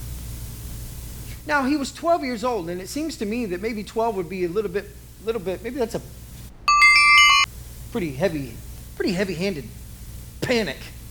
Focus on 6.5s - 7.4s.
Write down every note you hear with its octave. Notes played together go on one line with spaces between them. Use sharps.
D6
C7
D7
F#7
C#6